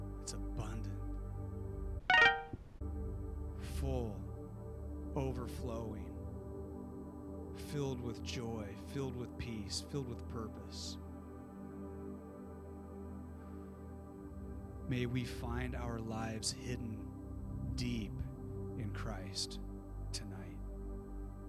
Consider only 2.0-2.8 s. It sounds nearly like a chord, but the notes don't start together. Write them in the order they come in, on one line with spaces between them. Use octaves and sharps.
F#5 A#5 D#5 A#4 G5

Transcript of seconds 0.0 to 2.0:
It's abundant,